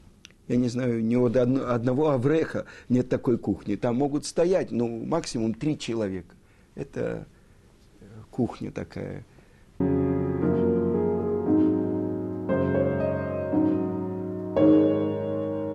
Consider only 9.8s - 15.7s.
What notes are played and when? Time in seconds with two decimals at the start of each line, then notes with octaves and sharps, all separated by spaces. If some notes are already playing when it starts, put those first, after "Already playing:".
Already playing: F2 C#3 F#3 C#4 G#4
10.41 F#2 F3 A#3 A#4
10.94 G#4
11.20 G#4
11.46 G#2 F#3 C4 D#4
12.49 F#2 C#3 G#3 C5
12.75 C#5
13.00 D#5
13.52 G#2 F#3 C#4
14.56 G#2 D#3 G#3 C#5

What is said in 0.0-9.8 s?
Я не знаю, ни у одного Авреха нет такой кухни. Там могут стоять, ну, максимум три человека. Это э, кухня такая.